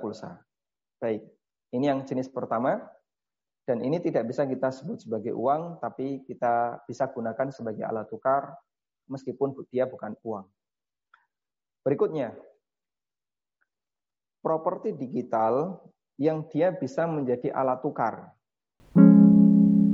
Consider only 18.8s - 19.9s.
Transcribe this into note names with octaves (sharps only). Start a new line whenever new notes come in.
F3 G#3 C#4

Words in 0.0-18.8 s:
pulsa. Baik, ini yang jenis pertama, dan ini tidak bisa kita sebut sebagai uang, tapi kita bisa gunakan sebagai alat tukar, meskipun dia bukan uang. Berikutnya, properti digital yang dia bisa menjadi alat tukar